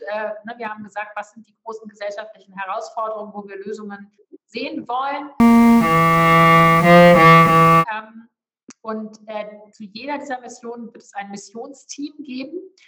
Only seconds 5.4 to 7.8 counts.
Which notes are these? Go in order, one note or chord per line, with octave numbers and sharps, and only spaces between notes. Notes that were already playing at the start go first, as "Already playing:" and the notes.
Already playing: A#3
E3
F3
E3
E3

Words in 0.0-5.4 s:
Äh, ne, wir haben gesagt, was sind die großen gesellschaftlichen Herausforderungen, wo wir Lösungen sehen wollen.